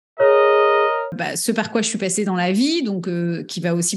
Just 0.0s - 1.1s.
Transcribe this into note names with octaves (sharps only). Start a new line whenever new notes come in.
G#4 A#4 C#5 D#5